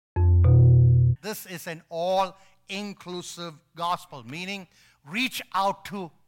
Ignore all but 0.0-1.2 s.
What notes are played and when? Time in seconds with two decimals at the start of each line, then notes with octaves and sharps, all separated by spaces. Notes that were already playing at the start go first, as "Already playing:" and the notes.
0.16 F2
0.44 B2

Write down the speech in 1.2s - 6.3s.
this is an all inclusive gospel, meaning reach out to